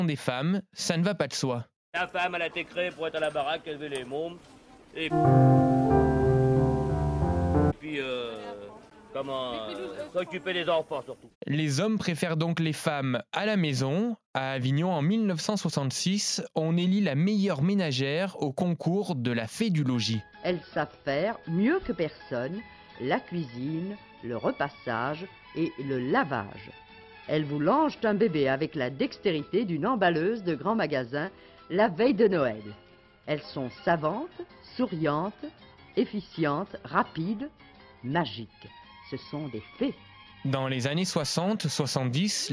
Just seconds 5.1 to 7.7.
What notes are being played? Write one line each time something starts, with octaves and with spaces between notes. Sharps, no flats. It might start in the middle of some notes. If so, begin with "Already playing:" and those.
Already playing: D#3 F4
C3
C3
A4
D2 G4
C3
D2
D2
F2
D3